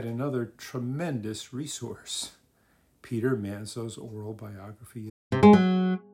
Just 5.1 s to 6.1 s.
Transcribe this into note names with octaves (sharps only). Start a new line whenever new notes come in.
C3
G#3
F#3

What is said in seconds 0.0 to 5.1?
another tremendous resource Peter Manso's oral biography